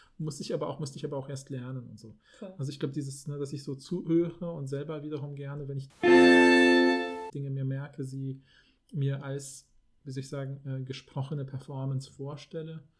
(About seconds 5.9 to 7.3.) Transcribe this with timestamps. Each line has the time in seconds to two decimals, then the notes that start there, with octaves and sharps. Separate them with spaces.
6.04 C4 F4 A4 A5